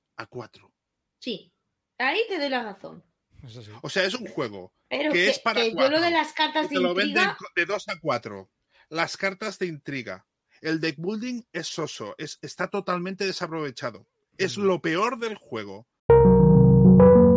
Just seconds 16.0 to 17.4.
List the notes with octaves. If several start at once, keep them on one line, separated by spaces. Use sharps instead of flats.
C2 A#4
F#3
D#3
C3
C2
F#3
F2 B4
A#3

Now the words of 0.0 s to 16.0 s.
a cuatro. Sí, ahí te doy la razón. O sea, es un juego Pero Que que, es para que yo cuatro. lo de las cartas de te lo venden intriga, de dos a cuatro. Las cartas de intriga. El deck building es soso, es, está totalmente desaprovechado. Es Mm. lo peor del juego.